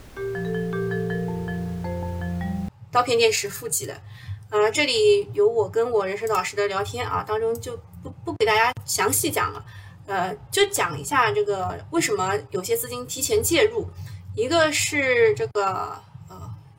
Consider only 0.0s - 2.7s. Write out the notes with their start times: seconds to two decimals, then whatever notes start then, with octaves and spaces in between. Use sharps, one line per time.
0.17 A#2 G4
0.35 F3
0.45 A4
0.54 F3
0.73 A#2 G4
0.91 F3 A4
1.10 F3 A#4
1.28 F2
1.48 F3
1.67 F2
1.85 F2 C5
2.03 F2
2.21 F3
2.41 G3